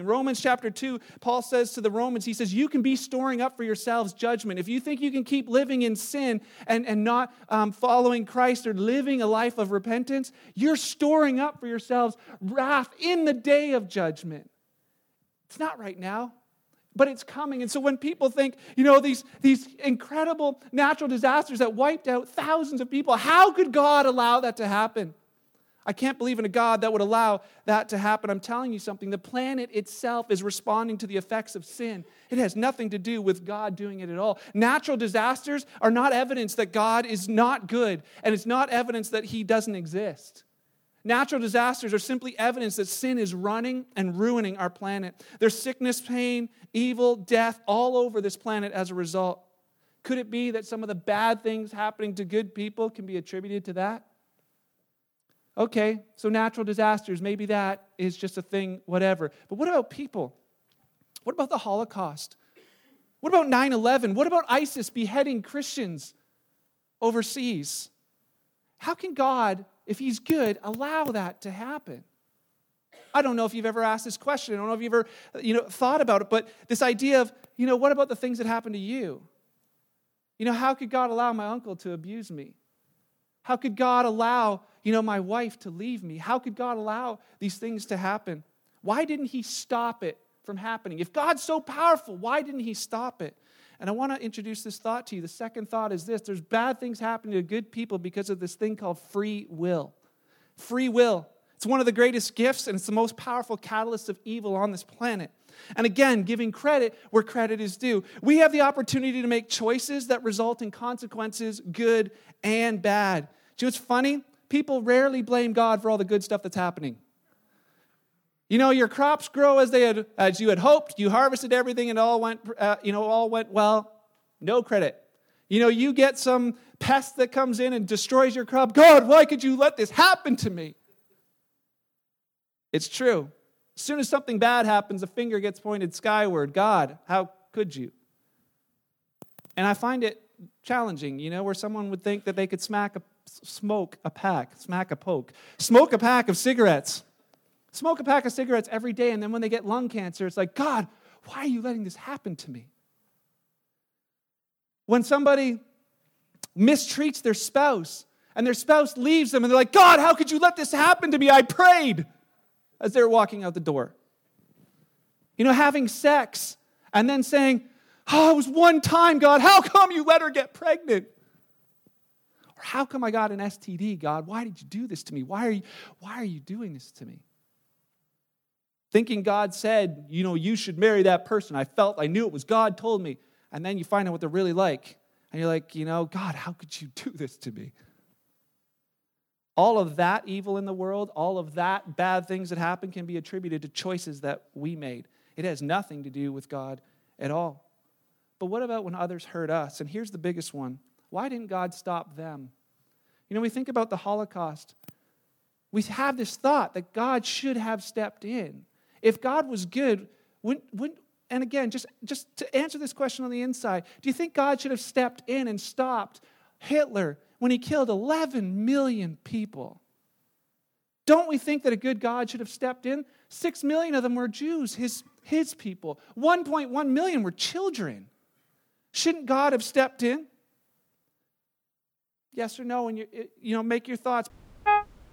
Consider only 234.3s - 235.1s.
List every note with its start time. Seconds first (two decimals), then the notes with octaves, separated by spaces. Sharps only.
234.67 G#4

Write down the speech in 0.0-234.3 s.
In Romans chapter 2, Paul says to the Romans, he says, You can be storing up for yourselves judgment. If you think you can keep living in sin and, and not um, following Christ or living a life of repentance, you're storing up for yourselves wrath in the day of judgment. It's not right now but it's coming. And so when people think, you know, these, these incredible natural disasters that wiped out thousands of people, how could God allow that to happen? I can't believe in a God that would allow that to happen. I'm telling you something. The planet itself is responding to the effects of sin. It has nothing to do with God doing it at all. Natural disasters are not evidence that God is not good, and it's not evidence that He doesn't exist. Natural disasters are simply evidence that sin is running and ruining our planet. There's sickness, pain, evil, death all over this planet as a result. Could it be that some of the bad things happening to good people can be attributed to that? Okay, so natural disasters, maybe that is just a thing, whatever. But what about people? What about the Holocaust? What about 9 11? What about ISIS beheading Christians overseas? How can God if he's good, allow that to happen. I don't know if you've ever asked this question. I don't know if you've ever you know, thought about it, but this idea of, you know, what about the things that happen to you? You know, how could God allow my uncle to abuse me? How could God allow, you know, my wife to leave me? How could God allow these things to happen? Why didn't he stop it from happening? If God's so powerful, why didn't he stop it? And I want to introduce this thought to you. The second thought is this there's bad things happening to good people because of this thing called free will. Free will. It's one of the greatest gifts and it's the most powerful catalyst of evil on this planet. And again, giving credit where credit is due. We have the opportunity to make choices that result in consequences, good and bad. Do you know what's funny? People rarely blame God for all the good stuff that's happening. You know, your crops grow as they had, as you had hoped. You harvested everything, and all went, uh, you know, all went well. No credit. You know, you get some pest that comes in and destroys your crop. God, why could you let this happen to me? It's true. As soon as something bad happens, a finger gets pointed skyward. God, how could you? And I find it challenging, you know, where someone would think that they could smack a, smoke a pack, smack a poke, smoke a pack of cigarettes smoke a pack of cigarettes every day, and then when they get lung cancer, it's like, God, why are you letting this happen to me? When somebody mistreats their spouse and their spouse leaves them and they're like, God, how could you let this happen to me? I prayed as they're walking out the door. You know, having sex and then saying, Oh, it was one time, God. How come you let her get pregnant? Or how come I got an STD, God? Why did you do this to me? Why are you, why are you doing this to me? thinking God said, you know, you should marry that person. I felt, I knew it was God told me. And then you find out what they're really like. And you're like, you know, God, how could you do this to me? All of that evil in the world, all of that bad things that happen can be attributed to choices that we made. It has nothing to do with God at all. But what about when others hurt us? And here's the biggest one why didn't God stop them? You know, we think about the Holocaust. We have this thought that God should have stepped in. If God was good, wouldn't, wouldn't, and again, just, just to answer this question on the inside, do you think God should have stepped in and stopped Hitler when he killed 11 million people? Don't we think that a good God should have stepped in? Six million of them were Jews, his, his people. 1.1 million were children. Shouldn't God have stepped in? Yes or no, and you, you know, make your thoughts.